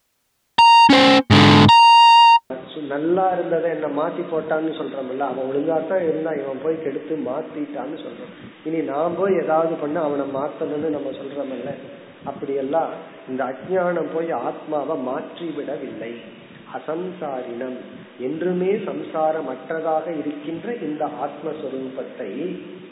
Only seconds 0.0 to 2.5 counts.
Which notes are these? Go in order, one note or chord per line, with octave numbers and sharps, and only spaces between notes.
A#5
C#4 C5
G#2 D3
A#5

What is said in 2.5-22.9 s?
நல்லா இருந்ததை என்ன மாத்தி போட்டான்னு சொல்றோம்ல அவன் ஒழுங்காத்தான் இருந்தா இவன் போய் கெடுத்து மாத்திட்டான்னு சொல்றான் இனி நான் போய் ஏதாவது பண்ண அவனை மாத்தணும்னு நம்ம சொல்றோம்ல. அப்படியெல்லாம் இந்த அஜானம் போய் ஆத்மாவை மாற்றி விடவில்லை அசம்சாரினம். என்றுமே சம்சாரமற்றதாக இருக்கின்ற இந்த ஆத்மஸ்வரூபத்தை